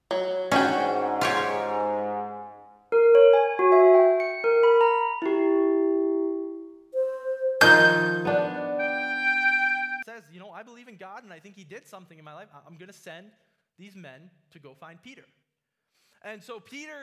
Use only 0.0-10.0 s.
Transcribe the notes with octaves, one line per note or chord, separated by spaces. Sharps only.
F#3
G#2 C#4 D4 F#4 G5
F4 G4 C#5
A#4
C#5
G#5
F#4
E5
G5
C#7
A#4
B5
A#5
E4 G4
C5
D#3 F3 D#4 G6
B3 D4
G5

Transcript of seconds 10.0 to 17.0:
says, You know, I believe in God and I think he did something in my life, I'm going to send these men to go find Peter. And so Peter